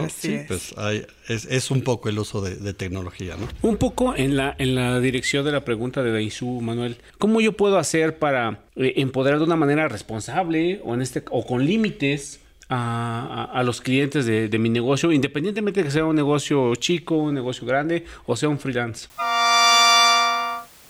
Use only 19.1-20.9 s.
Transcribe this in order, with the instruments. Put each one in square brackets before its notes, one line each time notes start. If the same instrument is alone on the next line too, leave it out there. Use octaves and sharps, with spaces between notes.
[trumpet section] B3 F5 A#5 D6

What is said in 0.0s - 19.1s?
Así sí, es. pues hay, es, es, un poco el uso de, de, tecnología, ¿no? Un poco en la, en la dirección de la pregunta de Daisú, Manuel. ¿Cómo yo puedo hacer para eh, empoderar de una manera responsable o, en este, o con límites a, a, los clientes de, mi negocio, independientemente de que sea un negocio chico, un negocio grande o sea un freelance?